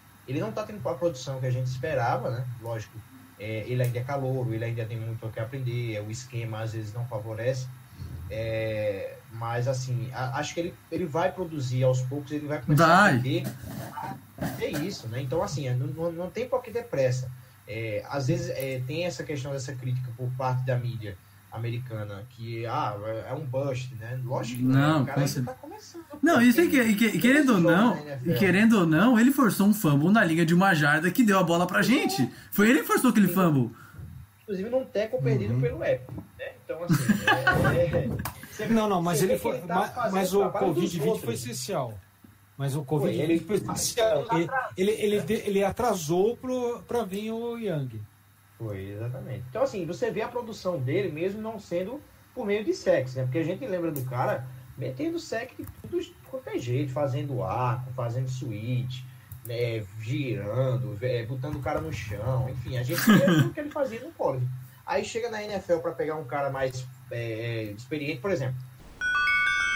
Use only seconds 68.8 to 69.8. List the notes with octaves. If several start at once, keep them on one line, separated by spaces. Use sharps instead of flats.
F#6
D6
C#7
G6
F6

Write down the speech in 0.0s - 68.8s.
ele não tá tendo a produção que a gente esperava, né? Lógico, é, ele ainda é calor, ele ainda tem muito o que aprender, o esquema às vezes não favorece. É, mas assim, a, acho que ele, ele vai produzir aos poucos, ele vai começar vai. a aprender é isso, né? Então, assim, é, não, não tem por que ter pressa. É, às vezes é, tem essa questão dessa crítica por parte da mídia americana que ah, é um bust, né? Lógico que não, o cara ainda tá começando. Não, isso é que, que querendo ou não, querendo ou não, ele forçou um fumble na linha de uma jarda que deu a bola pra gente. Foi ele que forçou aquele fumble. Inclusive num teco perdido uhum. pelo Apple, né? Então assim, é, é, não, não, mas ele foi, tá mas, o Covid-20 foi essencial. Mas o Covid ele, ele, ele, ele, ele atrasou para vir o Yang. Foi, exatamente. Então, assim, você vê a produção dele mesmo não sendo por meio de sexo, né? Porque a gente lembra do cara metendo sexo de tudo quanto é jeito, fazendo arco, fazendo switch, né, girando, é, botando o cara no chão, enfim, a gente vê tudo que ele fazia no college. Aí chega na NFL para pegar um cara mais é, experiente, por exemplo.